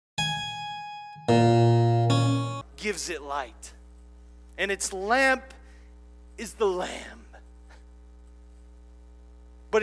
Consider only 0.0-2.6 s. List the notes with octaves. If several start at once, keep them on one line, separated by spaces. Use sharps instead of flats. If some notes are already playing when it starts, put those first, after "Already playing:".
G#5
A#2
C#4